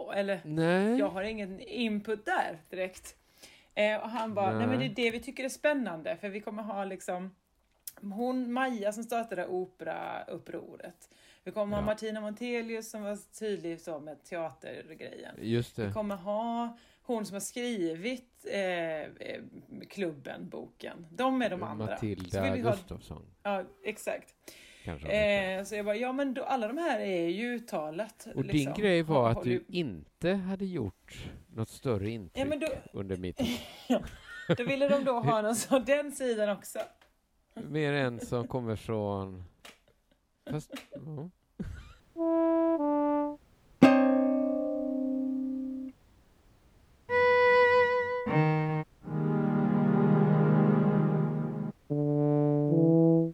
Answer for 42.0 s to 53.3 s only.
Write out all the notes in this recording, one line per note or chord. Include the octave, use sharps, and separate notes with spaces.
E4
D4
C4 D4 C5 C#5 D#5
B4
D#3
C3 D#3 F3 G3 G#3 A#3
D3
E3